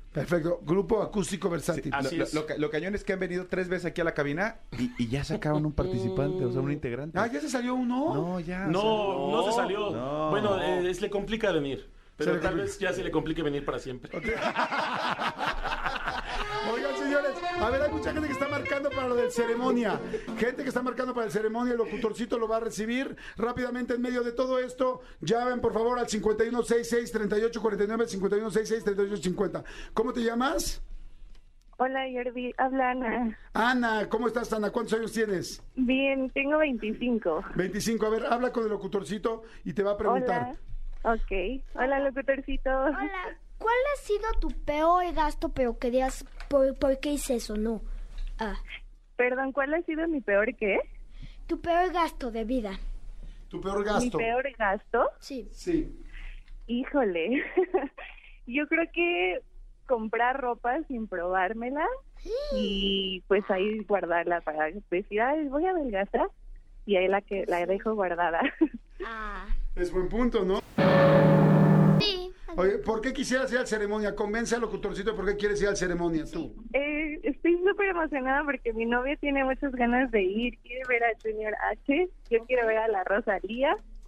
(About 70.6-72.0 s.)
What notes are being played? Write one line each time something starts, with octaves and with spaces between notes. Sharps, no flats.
D#3 F#3 G3 D#4 C#5 D5